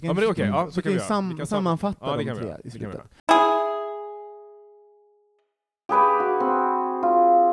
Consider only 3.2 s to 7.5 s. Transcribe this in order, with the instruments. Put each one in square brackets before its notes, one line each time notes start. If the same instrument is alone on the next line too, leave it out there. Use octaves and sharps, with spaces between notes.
[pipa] E4 G#4
[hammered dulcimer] G4 G#4 B4 D6
F#4
C4
F4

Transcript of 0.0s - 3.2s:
Vi kan, Ja, men det är okej. Ja, så vi kan vi ju göra. sam, Vi kan sam- sammanfatta Ja, de tre i slutet.